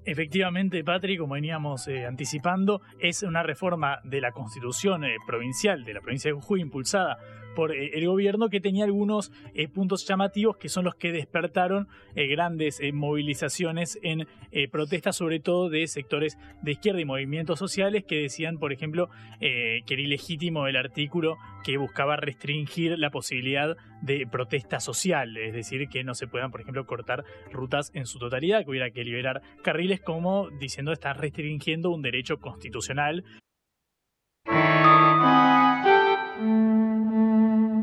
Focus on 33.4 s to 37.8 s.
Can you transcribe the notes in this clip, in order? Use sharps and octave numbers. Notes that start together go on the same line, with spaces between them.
D#3 D4 E4 A4 C#5
D#6
C4 D#5 F#5 G#5 B5
G4 A4 G5
A3
A3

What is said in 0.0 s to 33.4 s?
Efectivamente, Patri, como veníamos eh, anticipando, es una reforma de la constitución eh, provincial de la provincia de Jujuy, impulsada por eh, el gobierno que tenía algunos eh, puntos llamativos que son los que despertaron eh, grandes movilizaciones en protestas, sobre todo de sectores de izquierda y movimientos sociales que decían, por ejemplo, que era ilegítimo el artículo que buscaba restringir la posibilidad de protesta social, es decir, que no se puedan, por ejemplo, cortar rutas en su totalidad, que hubiera que liberar carriles, como diciendo está restringiendo un derecho constitucional,